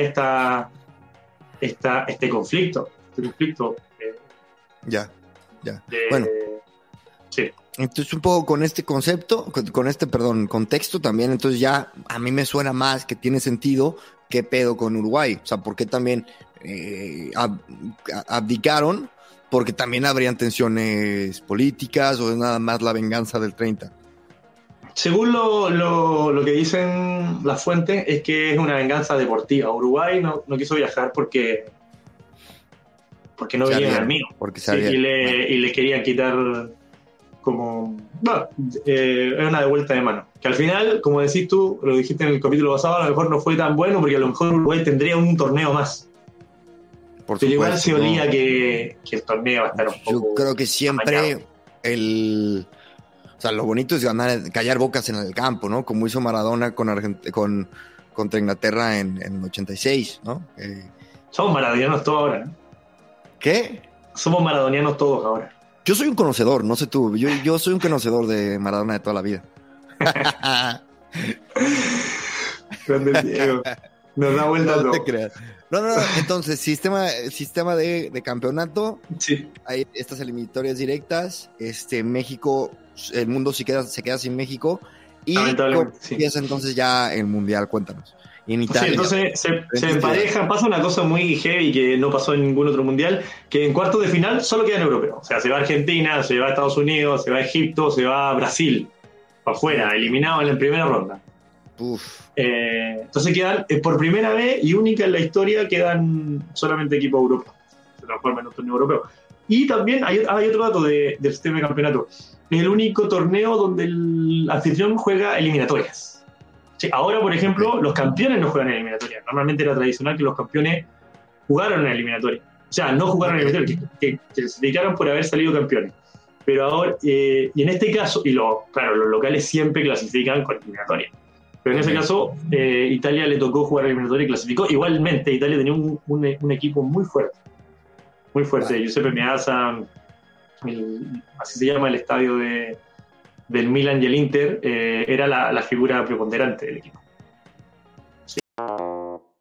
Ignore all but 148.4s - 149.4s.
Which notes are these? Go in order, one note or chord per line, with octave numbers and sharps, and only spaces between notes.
A#2
G#2
F2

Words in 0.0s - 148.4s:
esta, esta, este conflicto, este conflicto eh, Ya, ya. de, Bueno. sí. Entonces, un poco con este concepto, con, con este, perdón, contexto también, entonces ya a mí me suena más que tiene sentido qué pedo con Uruguay. O sea, ¿por qué también eh, ab- abdicaron? Porque también habrían tensiones políticas o es nada más la venganza del 30. Según lo, lo- lo que dicen las fuentes, es que es una venganza deportiva. Uruguay no, no quiso viajar porque, porque no venían al mío. Porque Sí, y, le, y le querían quitar como... Bueno, eh, es una devuelta de mano. Que al final, como decís tú, lo dijiste en el capítulo pasado, a lo mejor no fue tan bueno porque a lo mejor Uruguay tendría un torneo más. Por Pero igual se olía ¿no? que, que el torneo va a estar un Yo poco... creo que siempre amañado. el. O sea, lo bonito es ganar, callar bocas en el campo, ¿no? Como hizo Maradona con Argent- con contra Inglaterra en, en el 86, ¿no? Eh, Somos maradonianos todos ahora. ¿no? ¿Qué? Somos maradonianos todos ahora. Yo soy un conocedor, no sé tú. Yo, yo soy un conocedor de Maradona de toda la vida. Grande Diego. Nos da vuelta no te creas. No, no, no. Entonces, sistema, sistema de, de campeonato, Sí. hay estas eliminatorias directas. Este, México, el mundo se queda, se queda sin México. Y Lamentablemente, ¿cómo sí. empieza entonces ya el mundial, cuéntanos. Y en Sí, Italia. entonces se, se emparejan, pasa una cosa muy heavy que no pasó en ningún otro mundial, que en cuartos de final solo quedan europeos. O sea, se va Argentina, se va Estados Unidos, se va Egipto, se va Brasil, para afuera, eliminado en la primera ronda. Uf, Eh, entonces quedan, eh, por primera vez y única en la historia, quedan solamente equipos europeos. Se transforma en un torneo europeo. Y también hay, hay otro dato de- del sistema de campeonato. Es el único torneo donde el anfitrión juega eliminatorias. Sí, ahora, por ejemplo, los campeones no juegan eliminatorias. Normalmente era tradicional que los campeones jugaron en eliminatoria. O sea, no jugaron en eliminatoria, que, que, que clasificaron por haber salido campeones. Pero ahora, eh, y en este caso, y lo, claro, los locales siempre clasifican con eliminatoria. Pero en ese caso, eh, Italia le tocó jugar eliminatoria y clasificó. Igualmente, Italia tenía un, un- un equipo muy fuerte. Muy fuerte. Vale. Giuseppe Meazza, el- así se llama el estadio de, del Milan y el Inter, eh, era la, la figura preponderante del equipo. Sí.